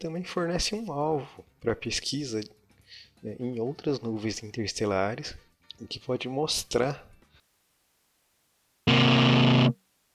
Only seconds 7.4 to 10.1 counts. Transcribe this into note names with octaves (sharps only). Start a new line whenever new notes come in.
C3 A#3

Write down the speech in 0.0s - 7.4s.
também fornece um alvo para pesquisa né, em outras nuvens interestelares, o que pode mostrar